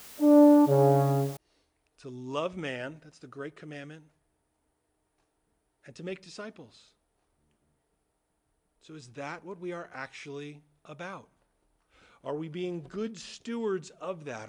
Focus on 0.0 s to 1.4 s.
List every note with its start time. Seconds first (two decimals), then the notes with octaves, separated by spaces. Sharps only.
0.20 D4
0.66 C#3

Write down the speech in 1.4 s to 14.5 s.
to love man, that's the great commandment, and to make disciples. So, is that what we are actually about? Are we being good stewards of that?